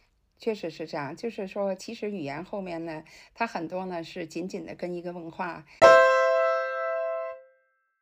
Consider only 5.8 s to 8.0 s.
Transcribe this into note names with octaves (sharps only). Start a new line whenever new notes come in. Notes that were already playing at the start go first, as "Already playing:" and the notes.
C5 E5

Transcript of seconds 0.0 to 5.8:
确实是这样。就是说，其实语言后面呢，它很多呢是紧紧的跟一个文化